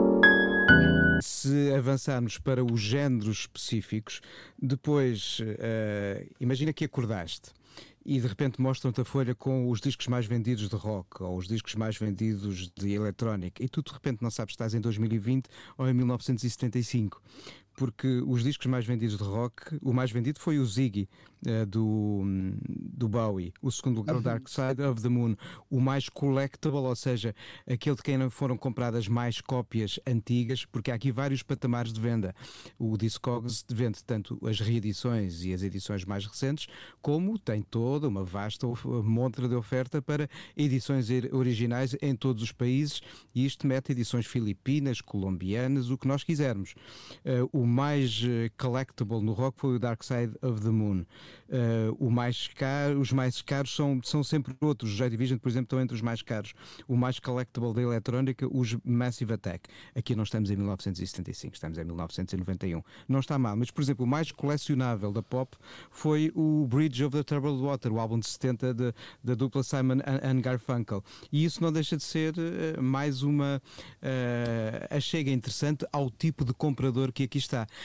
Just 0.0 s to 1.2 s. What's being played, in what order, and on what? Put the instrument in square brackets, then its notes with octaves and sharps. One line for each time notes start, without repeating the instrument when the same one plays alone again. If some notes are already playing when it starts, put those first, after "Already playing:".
Already playing: [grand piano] G3 A#3 C#4 F4 A4
[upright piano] G#6
[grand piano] E2 C#3 E3 G3 [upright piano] F#6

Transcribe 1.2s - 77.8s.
se avançarmos para os géneros específicos, depois, uh, imagina que acordaste e de repente mostram-te a folha com os discos mais vendidos de rock ou os discos mais vendidos de eletrónica e tu de repente não sabes se estás em 2020 ou em 1975 porque os discos mais vendidos de rock, o mais vendido foi o Ziggy, uh, do, do Bowie. O segundo lugar, o Dark Side of the Moon. O mais collectible, ou seja, aquele de quem foram compradas mais cópias antigas, porque há aqui vários patamares de venda. O Discogs vende tanto as reedições e as edições mais recentes, como tem toda uma vasta montra de oferta para edições originais em todos os países, e isto mete edições filipinas, colombianas, o que nós quisermos. Uh, o mais eh, collectible no rock foi o Dark Side of the Moon. Uh, o mais caro, os mais caros são, são sempre outros. Os Joy Division, por exemplo, estão entre os mais caros. O mais collectible da eletrónica, os Massive Attack. Aqui não estamos em 1975, estamos em 1991. Não está mal, mas, por exemplo, o mais colecionável da pop foi o Bridge of the Troubled Water, o álbum de 70 da dupla Simon and Garfunkel. E isso não deixa de ser uh, mais uma uh, achega interessante ao tipo de comprador que aqui está está.